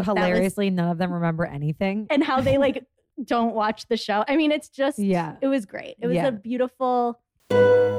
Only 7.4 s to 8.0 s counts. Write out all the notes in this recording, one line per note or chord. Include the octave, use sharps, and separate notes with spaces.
G#2 B4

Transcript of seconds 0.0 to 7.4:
But That was- hilariously, none of them remember anything. and how they like don't watch the show. I mean, it's just, Yeah. it was great. It was Yeah. a beautiful